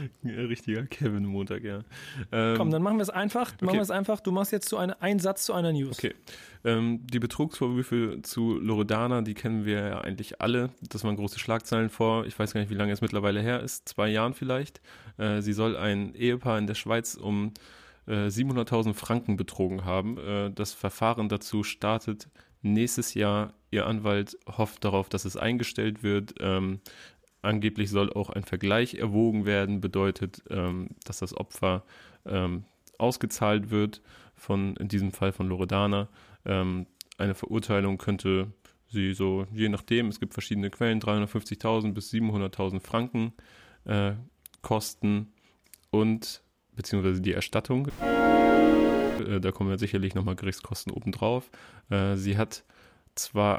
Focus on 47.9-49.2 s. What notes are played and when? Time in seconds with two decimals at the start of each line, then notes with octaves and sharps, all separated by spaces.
48.01 A#1 C#4 D#4 G#4 A#4 F5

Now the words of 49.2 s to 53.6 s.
äh, da kommen ja sicherlich nochmal Gerichtskosten obendrauf. Äh, sie hat zwar